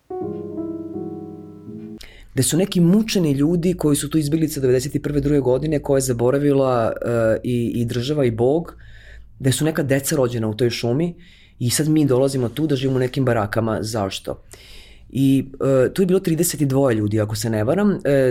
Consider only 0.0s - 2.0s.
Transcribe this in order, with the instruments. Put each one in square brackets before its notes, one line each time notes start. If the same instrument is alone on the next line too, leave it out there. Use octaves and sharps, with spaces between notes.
[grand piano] F#4
G2 E3 G#3 F4
D#4
E4
G2 E3 G#3 F#4
A2 E3 G#3